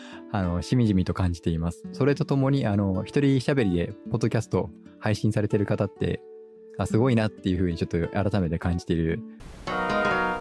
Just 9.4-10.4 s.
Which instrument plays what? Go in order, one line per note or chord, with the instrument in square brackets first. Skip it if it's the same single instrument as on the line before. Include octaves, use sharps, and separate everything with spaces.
[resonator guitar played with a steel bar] F#3 [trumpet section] B3 D#4 A#4 F5
[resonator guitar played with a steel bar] G#3
G#3
F#3